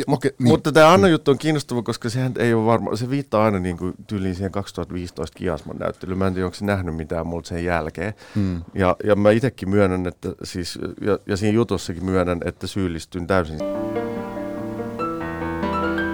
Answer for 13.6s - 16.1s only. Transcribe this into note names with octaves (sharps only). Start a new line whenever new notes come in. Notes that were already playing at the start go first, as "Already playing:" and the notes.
Already playing: G3 D4
A2
A#3
G3
D4
A2
A#3
E3 E6
E2
E2
G3
E6
E3 F6
G6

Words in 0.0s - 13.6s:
Mutta, okay, niin. mutta tämä Anna juttu on kiinnostava, koska sehän ei ole varma, se viittaa aina niinku tyyliin siihen 2015 Kiasman näyttelyyn. Mä en tiedä, onko se nähnyt mitään multa sen jälkeen. Mm. Ja, ja mä itsekin myönnän, että siis, ja, ja siinä jutussakin myönnän, että syyllistyn täysin